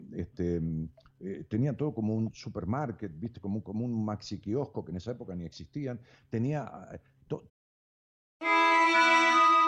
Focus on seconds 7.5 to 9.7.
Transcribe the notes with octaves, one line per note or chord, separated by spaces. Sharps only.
E4 G#4
B3
D#6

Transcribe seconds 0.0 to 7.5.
este, eh, tenía todo como un supermarket, viste, como un, como un maxi kiosco que en esa época ni existían, tenía eh, to-